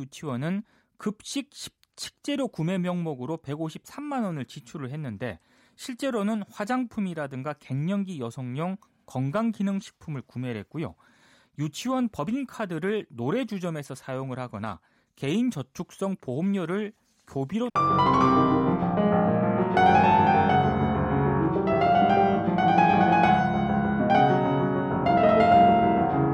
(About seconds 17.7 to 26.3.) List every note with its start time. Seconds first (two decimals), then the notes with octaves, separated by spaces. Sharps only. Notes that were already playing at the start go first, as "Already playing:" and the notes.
17.75 F#1 D6
17.90 F#1
17.98 B5
18.06 C3 C6
18.14 C#6
18.21 C3 D6
18.36 D#3
18.51 D#3
18.67 F3
18.82 A#1
18.97 G#3
19.12 A#1
19.27 A#2
19.43 F3
19.58 F#3
19.74 F#2 F#5
19.86 G#1 G5
19.95 G#5
20.03 F#3 A5
20.19 G#1
20.27 G5
20.34 F#2
20.49 C#3 F#5
20.64 D2
20.80 D2
20.95 D2
21.10 C#3
21.26 F#3
21.41 E3
21.56 G3
21.67 A#1 E5
21.81 F5
21.86 G3
21.95 F#5
22.02 G#2
22.09 G5
22.17 G3
22.32 A1
22.47 F3
22.58 A1 F#5
22.68 G5
22.77 F3 G#5
22.89 G5
22.93 A1
23.01 F#5
23.08 F3 G#5
23.23 C#2 F#5
23.38 C#2
23.54 C#2
23.69 C#2
23.84 C#2
24.00 B2
24.10 G5
24.15 C#3 F#5
24.30 F#3
24.45 C#3
24.60 F#3
24.76 F#3
24.91 F1
25.06 C2 F5
25.17 E5
25.21 A3 D#5
25.29 E5
25.37 A3 F5
25.52 C2 F5
25.67 F#3
25.82 C2
25.97 E2
26.12 C#3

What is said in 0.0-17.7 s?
유치원은 급식 식재료 구매 명목으로 153만 원을 지출을 했는데 실제로는 화장품이라든가 갱년기 여성용 건강기능식품을 구매를 했고요. 유치원 법인카드를 노래주점에서 사용을 하거나 개인 저축성 보험료를 교비로